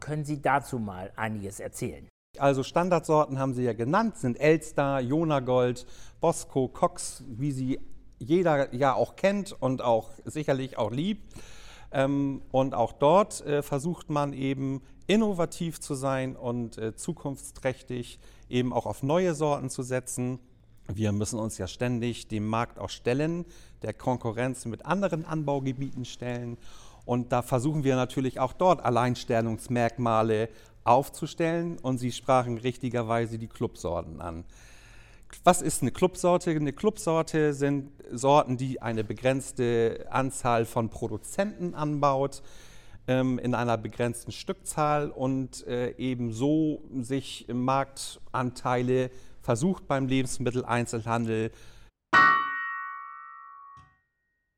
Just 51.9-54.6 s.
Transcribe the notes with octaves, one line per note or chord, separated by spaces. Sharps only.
C#6 D6 E6 F#6 A#6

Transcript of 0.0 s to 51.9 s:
Können Sie dazu mal einiges erzählen? Also Standardsorten haben Sie ja genannt, sind Elster, Jonagold, Bosco, Cox, wie Sie jeder ja auch kennt und auch sicherlich auch liebt. Ähm, und auch dort äh, versucht man eben innovativ zu sein und äh, zukunftsträchtig eben auch auf neue Sorten zu setzen. Wir müssen uns ja ständig dem Markt auch stellen, der Konkurrenz mit anderen Anbaugebieten stellen. Und da versuchen wir natürlich auch dort Alleinstellungsmerkmale aufzustellen. Und Sie sprachen richtigerweise die Clubsorten an. Was ist eine Clubsorte? Eine Clubsorte sind Sorten, die eine begrenzte Anzahl von Produzenten anbaut ähm, in einer begrenzten Stückzahl und äh, ebenso sich Marktanteile versucht beim Lebensmitteleinzelhandel